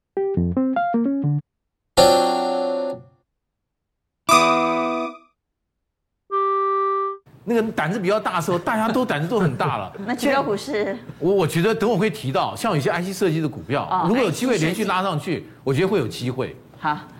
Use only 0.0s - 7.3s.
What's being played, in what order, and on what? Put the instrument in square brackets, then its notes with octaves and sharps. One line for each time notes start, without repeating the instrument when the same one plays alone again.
[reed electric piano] G4
F2
C4
F5
A#3
C#4
D3
[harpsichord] F#3 C4 D4 F4
[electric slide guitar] B3 E4 [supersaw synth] D6 D#6
[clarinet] G4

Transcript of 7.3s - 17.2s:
那个胆子比较大的时候，大家都胆子都很大了。那指标股是？我我觉得等我会提到，像有些 IC 设计的股票，哦、如果有机会连续拉上去，我觉得会有机会。好，